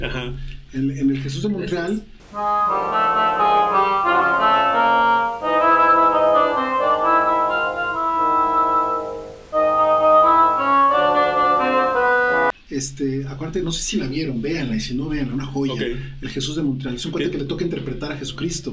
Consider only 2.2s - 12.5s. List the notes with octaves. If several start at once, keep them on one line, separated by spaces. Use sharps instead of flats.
G#3 G#4
D#2 D3 F3 G3 G4
A3 A4
A3 A4
G#3 G#4
G3 G4
F2 C#3 F3 F4
F#4
F3 F4
A3 A4
A#3 A#4
G#2 E3 D#4 D#5
E4 E5
E4 E5
E4 E5
D#4 D#5
D4 D5
C4 C5
G#2 D#3 D4 D5
E4 E5
E4 E5
F4 F5
F4 F5
E4 E5
G#2 D#3
G#2 D#3 D#4 D#5
D#4 D#5
D#4 D#5
E4 E5
C#4 C#5
D2 D3 F3 D4 D5
D4 D5
D4 D5
C4 C5
B3 B4
C#3 E3